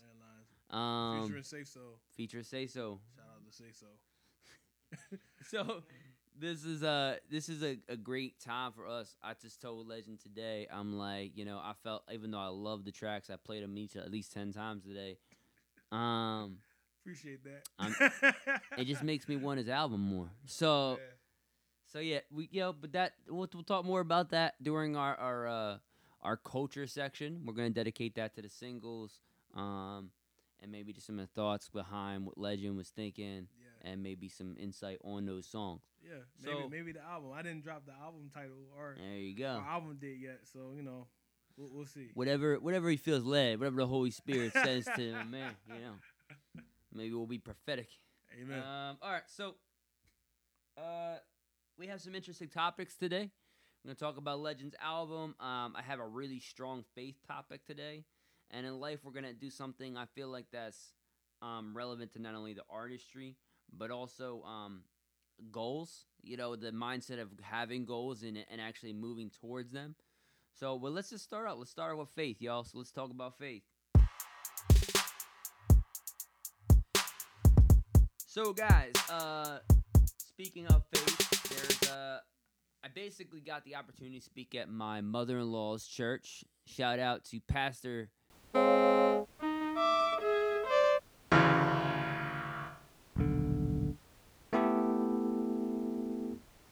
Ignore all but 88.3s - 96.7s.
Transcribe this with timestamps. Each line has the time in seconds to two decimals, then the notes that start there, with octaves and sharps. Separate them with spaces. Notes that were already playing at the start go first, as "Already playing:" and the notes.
88.55 G#3 C4 C#5 F5
89.40 D#4
89.77 E5 D6
90.21 G#4 E5
90.67 C5 D5
91.32 A1 D2 C#3 E3
93.16 D#1 B1 D3
94.53 A3 B3 E4 G4 A4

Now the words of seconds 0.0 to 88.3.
Landlines. Um, Featuring say So. feature say so. Shout out to Say So. so this is a this is a, a great time for us. I just told Legend today. I'm like, you know, I felt even though I love the tracks, I played them each at least ten times today. Um, Appreciate that. It just makes me want his album more. So Yeah. so yeah, we you know, but that we'll, we'll talk more about that during our our uh, our culture section. We're gonna dedicate that to the singles. Um. And maybe just some of the thoughts behind what Legend was thinking, Yeah. and maybe some insight on those songs. Yeah. So- Maybe maybe the album. I didn't drop the album title or There you go. album date yet. So you know, we'll, we'll see. whatever whatever he feels led, whatever the Holy Spirit says to him, man, you know. Maybe we'll be prophetic. Amen. Um, all right, so uh, we have some interesting topics today. I'm gonna talk about Legends album. Um, I have a really strong faith topic today, and in life we're gonna do something I feel like that's um, relevant to not only the artistry but also um, goals. You know, the mindset of having goals and and actually moving towards them. So, well, let's just start out. Let's start with faith, y'all. So let's talk about faith. So, guys, uh, speaking of faith, there's uh, I basically got the opportunity to speak at my mother-in-law's church. Shout out to Pastor